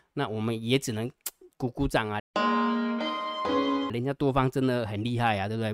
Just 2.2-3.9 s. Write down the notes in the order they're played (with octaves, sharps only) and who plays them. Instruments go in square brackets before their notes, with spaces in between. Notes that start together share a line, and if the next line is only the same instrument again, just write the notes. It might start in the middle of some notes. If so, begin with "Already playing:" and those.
[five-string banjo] G#3 [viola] A#3
[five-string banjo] D#4 [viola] C6
[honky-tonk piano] C#4 B4 [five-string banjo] G#4